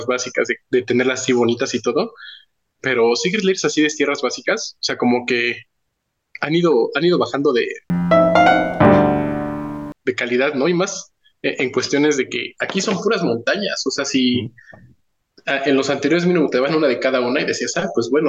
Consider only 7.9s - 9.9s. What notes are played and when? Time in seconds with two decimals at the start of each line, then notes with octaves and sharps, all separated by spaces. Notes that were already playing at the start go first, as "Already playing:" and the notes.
Already playing: F2
8.11 E5
8.35 F5
8.46 F#5
8.80 D2 D3 G3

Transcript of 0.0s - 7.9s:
básicas, de, tenerlas así bonitas y todo, pero Secret Lairs así de tierras básicas, o sea, como que han ido, han ido bajando de,